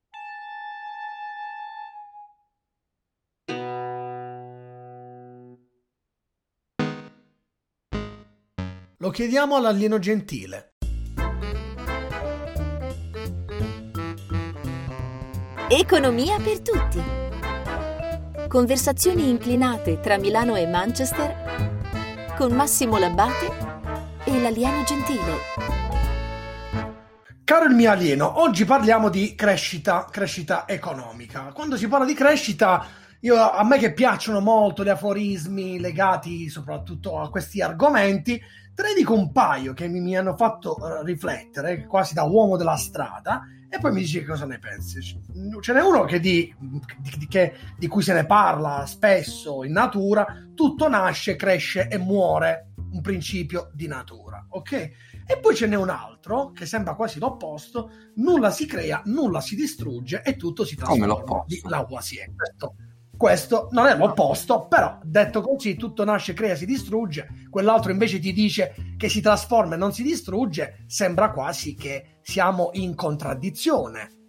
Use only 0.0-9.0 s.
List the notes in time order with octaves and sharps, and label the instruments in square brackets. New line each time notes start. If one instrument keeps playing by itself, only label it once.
[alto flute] G#5 [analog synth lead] A5
[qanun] B2 B3 A#5
[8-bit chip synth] D#3 G#3 B3
G#1 G#3
F#2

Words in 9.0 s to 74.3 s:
Lo chiediamo all'alieno gentile. Economia per tutti. Conversazioni inclinate tra Milano e Manchester con Massimo Labbate e l'alieno gentile. Caro il mio alieno, oggi parliamo di crescita, crescita economica. Quando si parla di crescita, io, a me che piacciono molto gli aforismi legati soprattutto a questi argomenti, te ne dico un paio che mi, mi hanno fatto uh, riflettere, quasi da uomo della strada, e poi mi dici che cosa ne pensi. Ce n'è uno che di, di, che, di cui se ne parla spesso in natura, tutto nasce, cresce e muore, un principio di natura, ok? E poi ce n'è un altro che sembra quasi l'opposto: nulla si crea, nulla si distrugge e tutto si trasforma. Come l'opposto? La Lavoisier. Questo, questo non è l'opposto, però detto così, tutto nasce, crea, si distrugge. Quell'altro invece ti dice che si trasforma e non si distrugge. Sembra quasi che siamo in contraddizione.